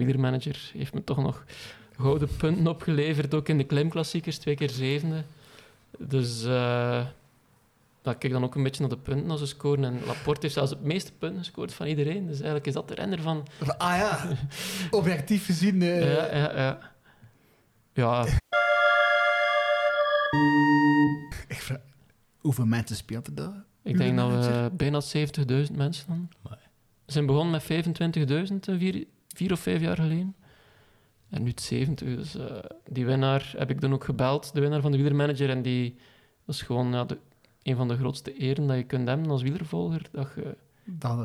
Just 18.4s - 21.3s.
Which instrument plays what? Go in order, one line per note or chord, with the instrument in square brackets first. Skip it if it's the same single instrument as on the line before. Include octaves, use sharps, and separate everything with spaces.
[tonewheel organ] D5 G#6 [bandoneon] F5
[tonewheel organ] D3 [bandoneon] A#5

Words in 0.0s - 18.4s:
wielermanager. Heeft me toch nog gouden punten opgeleverd, ook in de klimklassiekers, twee keer zevende. Dus eh ja, ik kijk dan ook een beetje naar de punten als ze scoren. En Laporte heeft zelfs het meeste punten gescoord van iedereen. Dus eigenlijk is dat de renner van... Ah ja, objectief gezien. eh, ja, ja, ja. Ja,